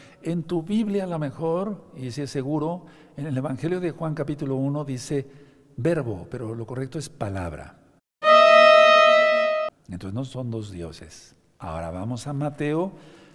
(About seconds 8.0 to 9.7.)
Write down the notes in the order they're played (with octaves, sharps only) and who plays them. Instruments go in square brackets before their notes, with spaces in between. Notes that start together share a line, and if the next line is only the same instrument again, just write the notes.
[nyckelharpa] D#5 E5